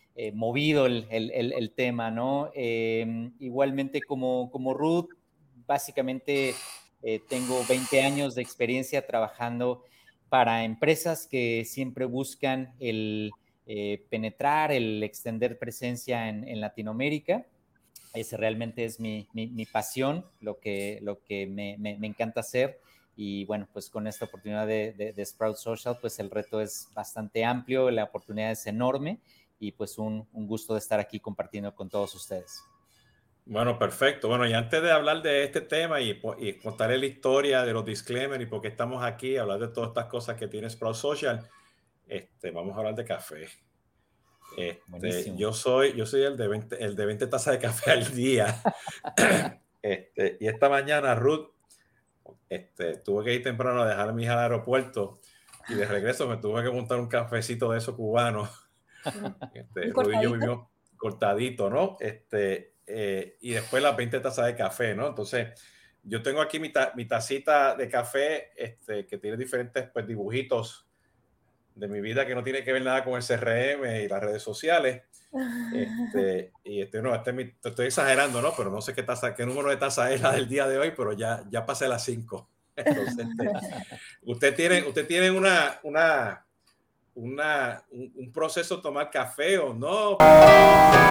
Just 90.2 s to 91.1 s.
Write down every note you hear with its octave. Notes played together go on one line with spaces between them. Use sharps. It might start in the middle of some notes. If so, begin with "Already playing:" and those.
Already playing: D#3 F#3 C4 D#4
F#4
E4 G4
E3 G3 B3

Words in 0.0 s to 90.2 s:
eh, movido el, tema, ¿no? Igualmente como, como Ruth, básicamente tengo 20 años de experiencia trabajando para empresas que siempre buscan el penetrar, el extender presencia en, Latinoamérica. Ese realmente es mi, pasión, lo que, lo que me, me encanta hacer. Y bueno, pues con esta oportunidad de, Sprout Social, pues el reto es bastante amplio, la oportunidad es enorme y pues un, gusto de estar aquí compartiendo con todos ustedes. Bueno, perfecto. Bueno, y antes de hablar de este tema y, y contarle la historia de los disclaimers y por qué estamos aquí, hablar de todas estas cosas que tiene Sprout Social, este, vamos a hablar de café. Este, yo soy, yo soy el de 20, el de 20 tazas de café al día. este, y esta mañana Ruth este, tuve que ir temprano a dejar a mi hija al aeropuerto y de regreso me tuve que montar un cafecito de esos cubanos. Este, cortadito? cortadito, ¿no? Este, eh, y después las 20 tazas de café, ¿no? Entonces, yo tengo aquí mi, mi tacita de café este, que tiene diferentes pues, dibujitos de mi vida que no tiene que ver nada con el CRM y las redes sociales. Este, y este, no, este, estoy exagerando, ¿no? Pero no sé qué tasa, qué número de tasa es la del día de hoy, pero ya, ya pasé las 5. Entonces, este, usted tiene, usted tiene una, una, una, un, proceso tomar café o no,